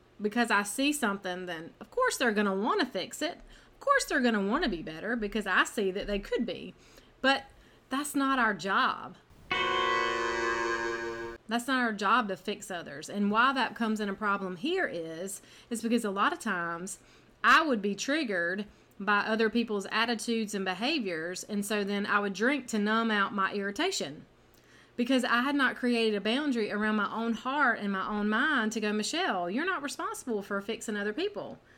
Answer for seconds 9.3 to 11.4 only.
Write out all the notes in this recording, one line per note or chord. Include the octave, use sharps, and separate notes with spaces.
A#2 F#4 B4 C5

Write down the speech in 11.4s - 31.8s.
That's not our job to fix others. And why that comes in a problem here is is because a lot of times I would be triggered by other people's attitudes and behaviors, and so then I would drink to numb out my irritation. Because I had not created a boundary around my own heart and my own mind to go, Michelle, you're not responsible for fixing other people.